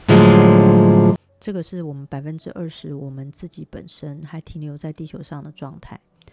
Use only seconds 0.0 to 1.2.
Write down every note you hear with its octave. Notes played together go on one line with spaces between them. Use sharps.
A2 D3 F3 F#3 G#3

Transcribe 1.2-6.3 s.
这个是我们百分之二十，我们自己本身还停留在地球上的状态，